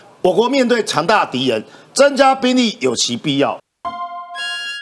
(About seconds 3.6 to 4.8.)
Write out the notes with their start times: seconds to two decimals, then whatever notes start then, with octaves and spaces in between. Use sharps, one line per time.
3.85 F5 C6
4.36 F6 G#6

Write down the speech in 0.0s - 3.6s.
我国面对强大敌人，增加兵力有其必要。